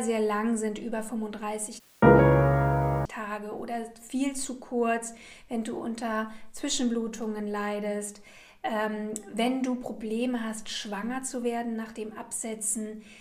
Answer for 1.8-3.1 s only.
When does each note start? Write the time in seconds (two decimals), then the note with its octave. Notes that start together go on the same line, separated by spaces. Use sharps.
2.02 C#2 C#3 E3 A#4
2.19 C#5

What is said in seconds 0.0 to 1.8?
sehr lang sind, über 35